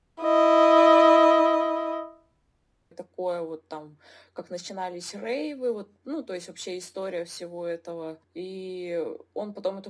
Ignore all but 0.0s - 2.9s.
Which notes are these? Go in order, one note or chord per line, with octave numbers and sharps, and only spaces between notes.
E4 D#5